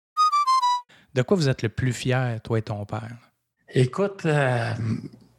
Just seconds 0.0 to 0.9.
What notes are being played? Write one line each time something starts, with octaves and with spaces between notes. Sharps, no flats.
D#6
D6
C6
B5